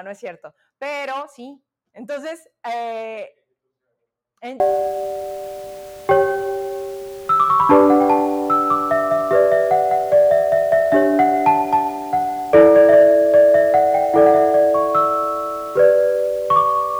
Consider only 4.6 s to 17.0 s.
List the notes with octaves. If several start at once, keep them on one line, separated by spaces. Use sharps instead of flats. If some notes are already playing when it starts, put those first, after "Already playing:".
Already playing: G4 D5 F#5
G4 C#5 G5
E6
D6
C#6
B5
D4 G4 B4 D5 A5
F#5
G5
A5
E6
D6
E5
E5
G4 B4 D5 E5
E5
F#5
F#5
D5
E5
E5
E5
D4 G4 C#5 E5
F#5
A5
A5
F#5
E4 A4 D5
D5
E5
D5
D5
E5
F#5
G5
E4 A4 D5 F#5
F#5
E5
D5
C#6
E6
G4 B4 D5
C#6
D6